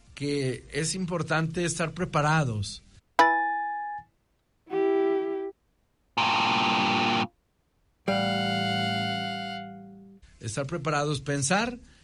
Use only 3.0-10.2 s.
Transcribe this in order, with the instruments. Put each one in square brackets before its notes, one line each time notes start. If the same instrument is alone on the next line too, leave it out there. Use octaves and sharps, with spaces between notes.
[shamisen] E4 B4 [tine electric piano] G#5 A6
[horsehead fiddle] E4 G4
[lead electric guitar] G2 A#2
[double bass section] A1 [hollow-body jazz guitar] G3 [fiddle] F5 F#5